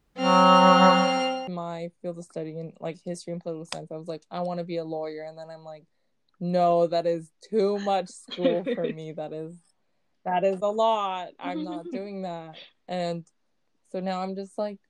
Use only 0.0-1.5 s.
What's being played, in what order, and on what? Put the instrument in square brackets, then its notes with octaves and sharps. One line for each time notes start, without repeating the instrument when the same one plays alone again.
[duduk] F#3 [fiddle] C4 F6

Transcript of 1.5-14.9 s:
my field of study in like history and political science, I was like, I want to be a lawyer. And then I'm like, no, that is too much school for me. That is that is a lot. I'm not doing that. And so now I'm just like,